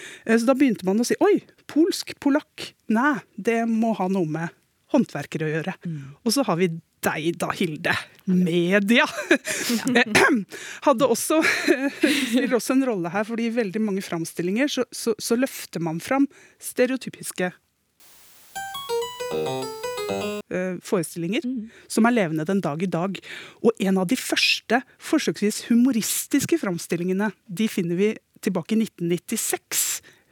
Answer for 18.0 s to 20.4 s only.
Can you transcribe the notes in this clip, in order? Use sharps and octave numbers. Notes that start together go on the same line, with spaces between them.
G5
C#6
A#4
B5
B4
D#2
C3
A4
B4
G#4
G2
G#3